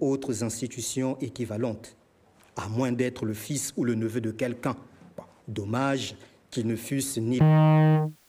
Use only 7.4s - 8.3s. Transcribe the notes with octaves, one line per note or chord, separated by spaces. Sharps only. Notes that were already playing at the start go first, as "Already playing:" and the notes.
D#3